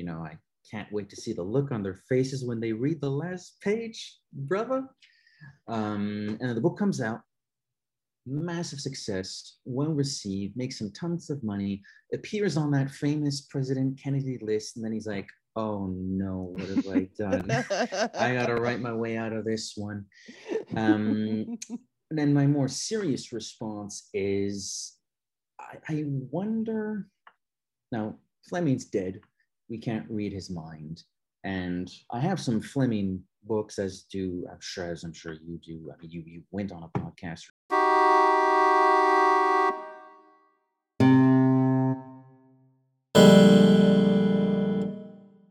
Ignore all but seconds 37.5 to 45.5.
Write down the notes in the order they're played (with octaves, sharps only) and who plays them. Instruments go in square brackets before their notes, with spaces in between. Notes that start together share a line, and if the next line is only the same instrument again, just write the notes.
[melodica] D#4 F#4 G4
[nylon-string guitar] C3
[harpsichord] A#1 D3 G3 G#3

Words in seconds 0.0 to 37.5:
know, I can't wait to see the look on their faces when they read the last page, brother. Um, and the book comes out, massive success, well received, makes him tons of money, appears on that famous President Kennedy list, and then he's like, oh no, what have I done? I gotta write my way out of this one. Um, and then my more serious response is I, I wonder. Now, Fleming's dead. We can't read his mind. And I have some Fleming books, as do I'm sure, as I'm sure you do. I mean, you you went on a podcast